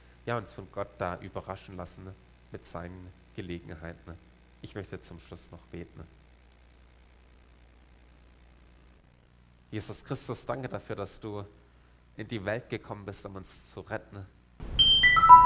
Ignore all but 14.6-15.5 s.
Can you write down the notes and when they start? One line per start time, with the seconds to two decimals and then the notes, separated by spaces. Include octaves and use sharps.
14.79 G7
15.03 B6
15.16 E6
15.29 B5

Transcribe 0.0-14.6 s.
ja, uns von Gott da überraschen lassen mit seinen Gelegenheiten. Ich möchte zum Schluss noch beten. Jesus Christus, danke dafür, dass du in die Welt gekommen bist, um uns zu retten.